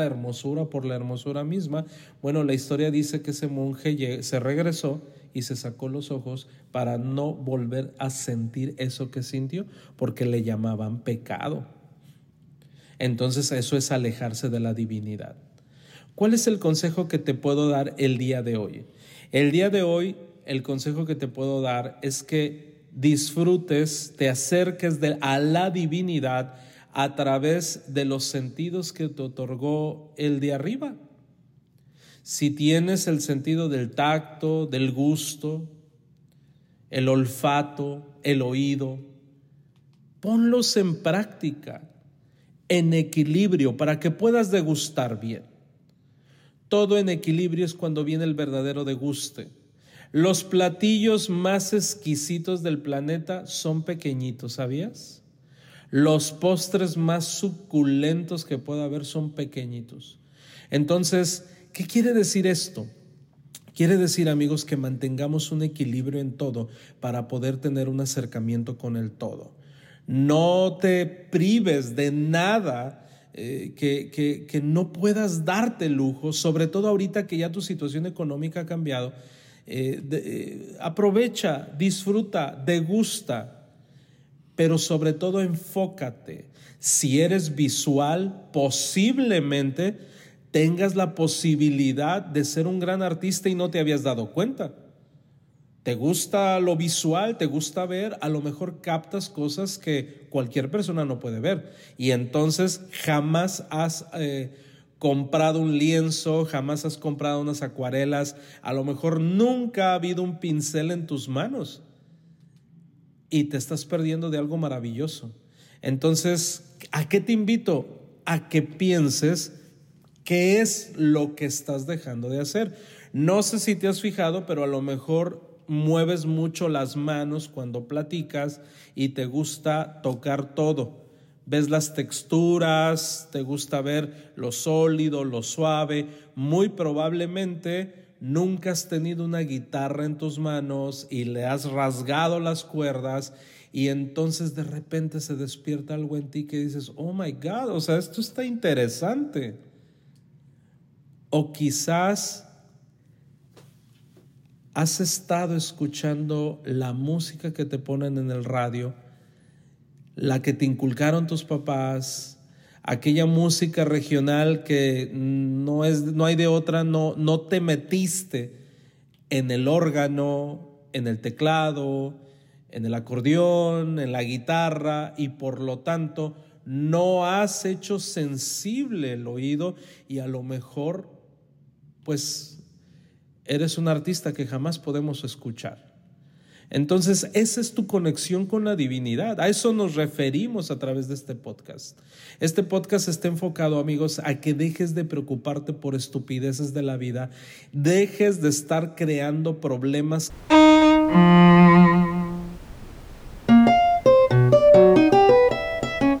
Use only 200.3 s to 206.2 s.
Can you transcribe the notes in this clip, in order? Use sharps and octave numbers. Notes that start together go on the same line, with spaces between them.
D#4
F3
A#3
F5
C5
B2
D5
F#3
D#4
G4
B4
E5
E5
C#4